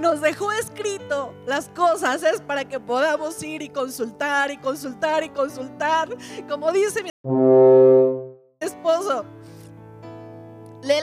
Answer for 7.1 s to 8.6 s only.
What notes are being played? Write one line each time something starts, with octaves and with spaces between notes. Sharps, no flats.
C3